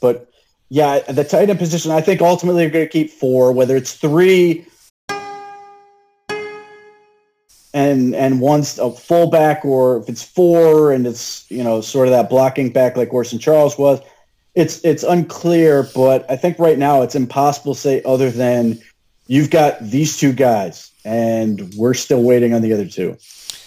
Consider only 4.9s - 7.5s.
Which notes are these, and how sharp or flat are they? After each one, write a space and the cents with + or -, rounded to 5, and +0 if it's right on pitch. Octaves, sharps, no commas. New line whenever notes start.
G#4 -45
G#4 +15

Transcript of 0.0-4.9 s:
But yeah, the tight end position, I think ultimately they're going to keep four, whether it's three